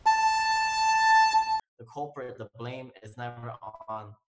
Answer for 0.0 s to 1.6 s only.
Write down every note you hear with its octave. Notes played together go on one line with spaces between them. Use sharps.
A5